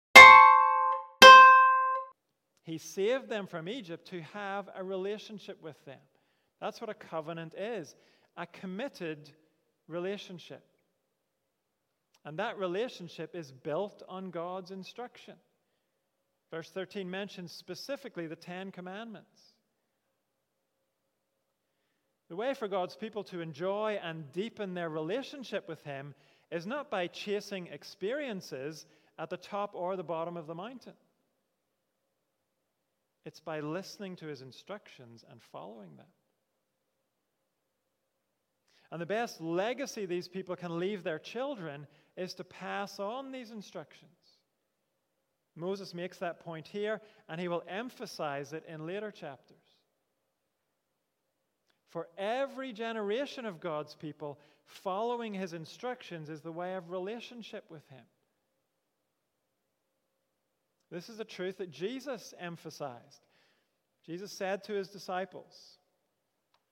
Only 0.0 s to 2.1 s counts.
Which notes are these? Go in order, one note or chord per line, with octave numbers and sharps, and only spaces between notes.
C5 A5 C#6
C5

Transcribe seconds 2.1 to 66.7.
He saved them from Egypt to have a relationship with them. That's what a covenant is a committed relationship. And that relationship is built on God's instruction. Verse 13 mentions specifically the Ten Commandments. The way for God's people to enjoy and deepen their relationship with Him is not by chasing experiences at the top or the bottom of the mountain. It's by listening to His instructions and following them. And the best legacy these people can leave their children is to pass on these instructions. Moses makes that point here, and he will emphasize it in later chapters. For every generation of God's people, following his instructions is the way of relationship with him. This is a truth that Jesus emphasized. Jesus said to his disciples,